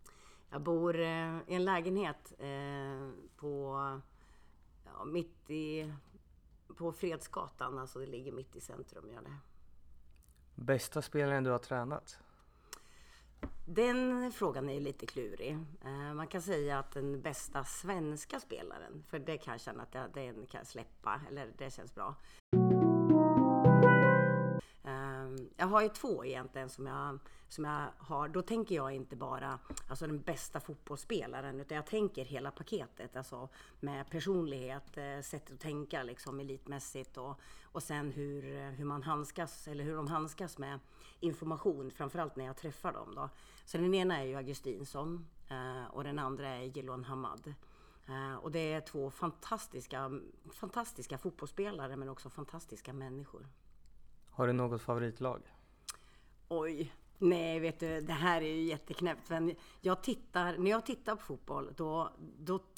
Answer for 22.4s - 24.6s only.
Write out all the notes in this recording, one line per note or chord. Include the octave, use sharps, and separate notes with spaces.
B2 F#3 A3 F#4
F#4
E4
D#4
C4
C3 E3 G3 B4
B4
C5